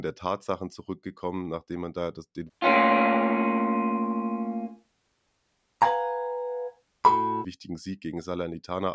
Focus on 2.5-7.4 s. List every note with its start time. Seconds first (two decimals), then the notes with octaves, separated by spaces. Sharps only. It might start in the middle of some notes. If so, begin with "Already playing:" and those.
2.62 A3 A#3 C#4 F4
5.82 B4 F5 F#5 G#5 A#5
7.05 A2 F#4 A4 B5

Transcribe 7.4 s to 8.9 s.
wichtigen Sieg gegen Salernitana